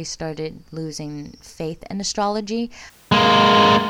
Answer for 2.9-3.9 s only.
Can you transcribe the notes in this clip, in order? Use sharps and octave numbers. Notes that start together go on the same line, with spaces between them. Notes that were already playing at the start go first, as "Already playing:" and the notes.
G#3 A#3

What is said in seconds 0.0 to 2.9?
started losing faith in astrology.